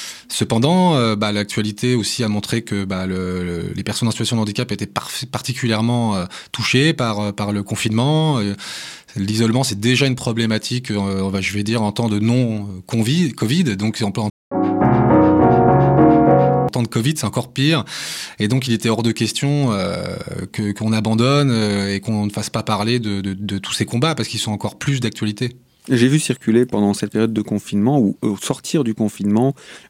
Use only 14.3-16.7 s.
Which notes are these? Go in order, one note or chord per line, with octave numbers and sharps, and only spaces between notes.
G#2 F#3 C#4
C#2 B2 G#3
F#2 D#3 F#3 B3 D#4
C#2 B2 F#3 A#3
C#2 C#3 F#3
D#2 D#3 A#3 C#4 F4
C#3 F#3 B3 F#4 A#4